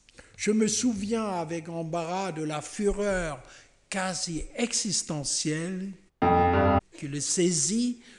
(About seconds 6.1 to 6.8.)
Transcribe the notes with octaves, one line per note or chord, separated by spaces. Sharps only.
F2
G2